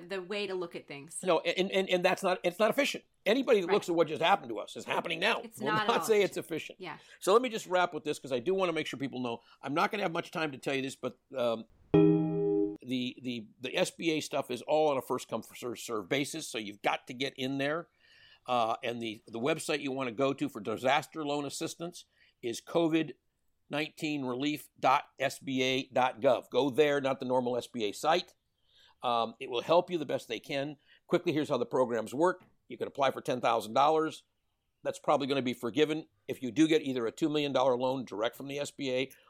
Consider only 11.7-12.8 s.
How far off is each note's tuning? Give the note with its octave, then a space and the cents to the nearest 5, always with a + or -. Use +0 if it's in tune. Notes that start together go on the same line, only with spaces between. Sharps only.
E3 +0 D#4 +0 G#4 -40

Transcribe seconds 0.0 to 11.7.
the way to look at things no, and, and, and that's not it's not efficient. Anybody that Right. looks at what just happened to us is happening now. It's will not not say it's efficient. yeah So let me just wrap with this because I do want to make sure people know I'm not going to have much time to tell you this, but um,